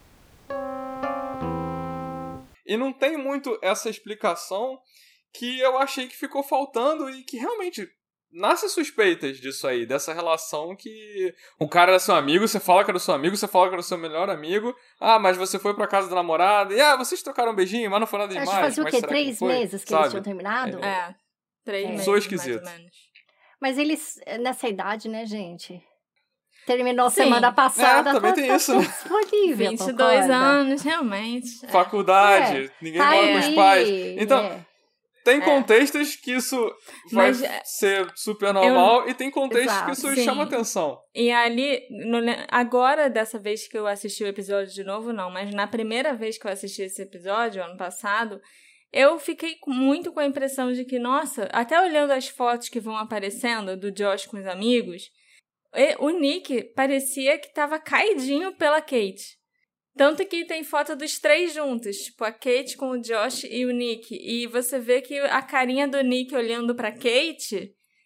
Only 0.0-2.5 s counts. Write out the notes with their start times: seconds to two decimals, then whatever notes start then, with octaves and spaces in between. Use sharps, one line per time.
0.50 C4 C#5
1.03 C#4 D5 F5
1.41 E2 B3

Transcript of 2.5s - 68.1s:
E não tem muito essa explicação que eu achei que ficou faltando e que realmente nasce suspeitas disso aí, dessa relação que o cara era seu amigo, você fala que era seu amigo, você fala que era seu melhor amigo, ah, mas você foi pra casa da namorada, e ah, vocês trocaram um beijinho, mas não foi nada demais. Acho que fazia o quê? Três que meses que Sabe? eles tinham terminado? É, é três é. Sou esquisito. Mas eles, nessa idade, né, gente? Terminou Sim. semana passada. É, também tá, tem tá isso. Disponível, 22 concorda? anos, realmente. Faculdade, é. ninguém tá mora com os pais. Então, tem é. contextos que isso vai Mas, é, ser super normal eu... e tem contextos Exato, que isso sim. chama atenção. E ali, no, agora, dessa vez que eu assisti o episódio de novo, não, mas na primeira vez que eu assisti esse episódio, ano passado, eu fiquei muito com a impressão de que, nossa, até olhando as fotos que vão aparecendo do Josh com os amigos, o Nick parecia que estava caidinho pela Kate. Tanto que tem foto dos três juntos, tipo a Kate com o Josh e o Nick. E você vê que a carinha do Nick olhando pra Kate